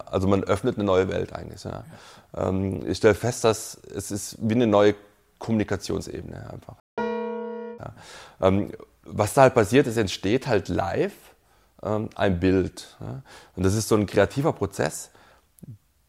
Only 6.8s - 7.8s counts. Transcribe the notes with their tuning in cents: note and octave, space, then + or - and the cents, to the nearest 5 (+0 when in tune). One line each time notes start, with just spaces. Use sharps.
A3 +0 A#4 +30